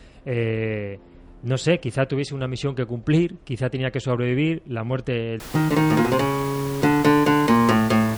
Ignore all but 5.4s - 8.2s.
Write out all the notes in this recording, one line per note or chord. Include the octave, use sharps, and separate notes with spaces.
D#3
D3
D#3
A2
A#2
B2
C3
C#3
D3
D3
D3
A#2
A2
A2